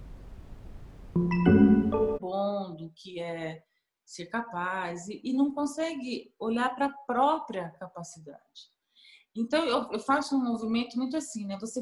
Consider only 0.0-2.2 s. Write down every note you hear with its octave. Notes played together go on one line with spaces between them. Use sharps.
F3
B5 E7
F#2 G#3 A3 C#4 F#4 F#6
A4 D5